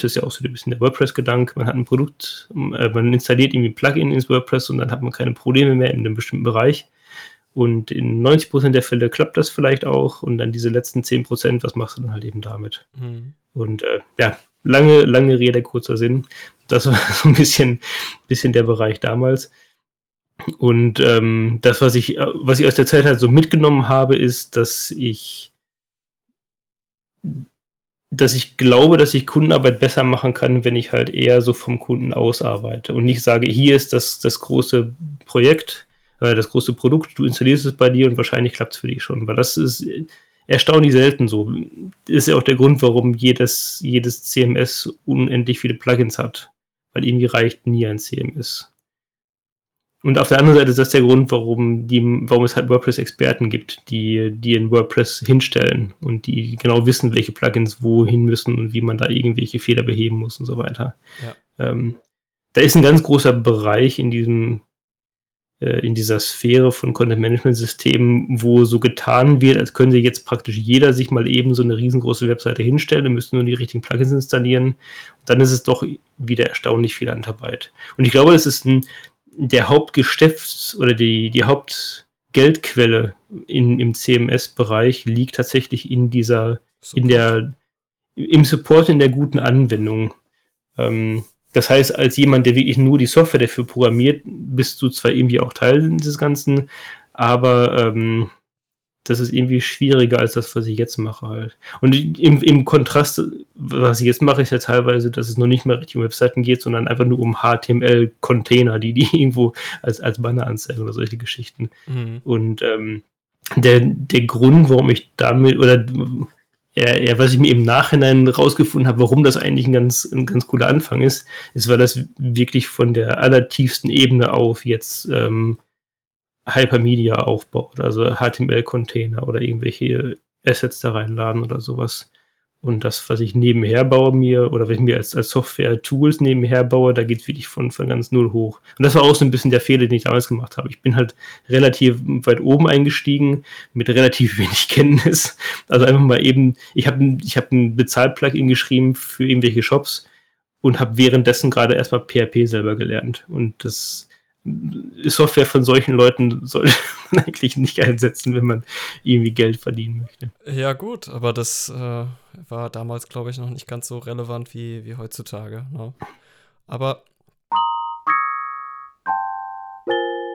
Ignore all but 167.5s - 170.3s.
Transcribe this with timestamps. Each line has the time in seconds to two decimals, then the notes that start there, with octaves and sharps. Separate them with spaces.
167.52 A#5 C6 D#6 F#7
168.07 C#6 D#6 E6 G#6 A#6 C#7
169.06 G5 A5 C6 G6
169.87 F4 A#4 C5 G#5 A6 G7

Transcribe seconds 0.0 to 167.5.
Das ist ja auch so ein bisschen der WordPress-Gedanke. Man hat ein Produkt, äh, man installiert irgendwie ein Plugin ins WordPress und dann hat man keine Probleme mehr in einem bestimmten Bereich. Und in 90% der Fälle klappt das vielleicht auch. Und dann diese letzten 10%, was machst du dann halt eben damit? Mhm. Und äh, ja, lange, lange Rede, kurzer Sinn. Das war so ein bisschen, bisschen der Bereich damals. Und ähm, das, was ich, was ich aus der Zeit halt so mitgenommen habe, ist, dass ich, dass ich glaube, dass ich Kundenarbeit besser machen kann, wenn ich halt eher so vom Kunden aus arbeite und nicht sage, hier ist das, das große Projekt, äh, das große Produkt, du installierst es bei dir und wahrscheinlich klappt es für dich schon, weil das ist erstaunlich selten so. Ist ja auch der Grund, warum jedes, jedes CMS unendlich viele Plugins hat, weil irgendwie reicht nie ein CMS. Und auf der anderen Seite ist das der Grund, warum, die, warum es halt WordPress-Experten gibt, die, die in WordPress hinstellen und die genau wissen, welche Plugins wohin müssen und wie man da irgendwelche Fehler beheben muss und so weiter. Ja. Ähm, da ist ein ganz großer Bereich in diesem, äh, in dieser Sphäre von Content-Management-Systemen, wo so getan wird, als könnte jetzt praktisch jeder sich mal eben so eine riesengroße Webseite hinstellen, und müsste nur die richtigen Plugins installieren. Und dann ist es doch wieder erstaunlich viel Handarbeit. Und ich glaube, das ist ein, der Hauptgeschäfts- oder die, die Hauptgeldquelle in, im CMS-Bereich liegt tatsächlich in dieser, Support. in der, im Support in der guten Anwendung. Ähm, das heißt, als jemand, der wirklich nur die Software dafür programmiert, bist du zwar irgendwie auch Teil dieses Ganzen, aber ähm, das ist irgendwie schwieriger als das, was ich jetzt mache halt. Und im, im Kontrast, was ich jetzt mache, ist ja teilweise, dass es noch nicht mal richtig um Webseiten geht, sondern einfach nur um HTML-Container, die die irgendwo als, als Banner anzeigen oder solche Geschichten. Mhm. Und ähm, der, der Grund, warum ich damit, oder ja, ja, was ich mir im Nachhinein rausgefunden habe, warum das eigentlich ein ganz, ein ganz cooler Anfang ist, ist, weil das wirklich von der allertiefsten Ebene auf jetzt ähm, Hypermedia aufbaut, also HTML-Container oder irgendwelche Assets da reinladen oder sowas. Und das, was ich nebenher baue mir, oder was ich mir als, als Software-Tools nebenher baue, da geht es wirklich von, von ganz null hoch. Und das war auch so ein bisschen der Fehler, den ich damals gemacht habe. Ich bin halt relativ weit oben eingestiegen, mit relativ wenig Kenntnis. Also einfach mal eben, ich habe ich hab ein Bezahl-Plugin geschrieben für irgendwelche Shops und habe währenddessen gerade erstmal PHP selber gelernt. Und das Software von solchen Leuten sollte man eigentlich nicht einsetzen, wenn man irgendwie Geld verdienen möchte. Ja, gut, aber das äh, war damals, glaube ich, noch nicht ganz so relevant wie, wie heutzutage. Ne? Aber